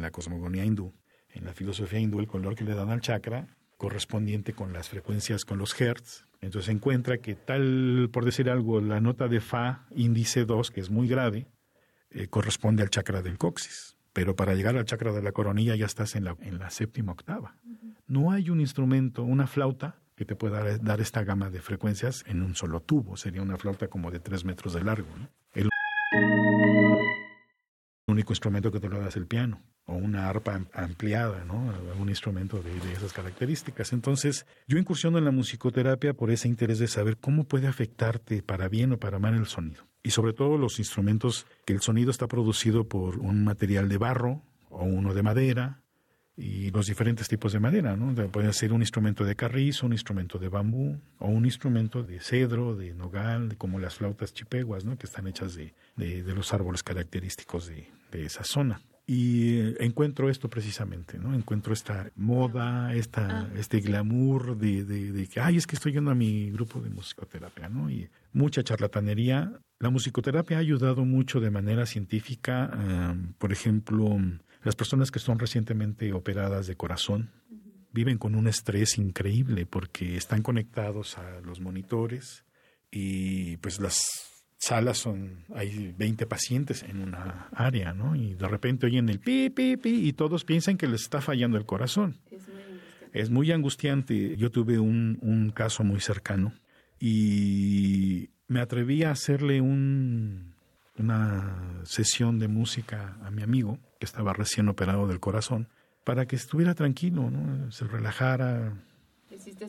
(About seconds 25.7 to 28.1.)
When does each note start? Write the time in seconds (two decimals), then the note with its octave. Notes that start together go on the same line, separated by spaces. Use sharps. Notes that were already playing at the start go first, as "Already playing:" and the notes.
Already playing: G#5
26.12 A#2 G#3 D#4 A#5
26.64 B5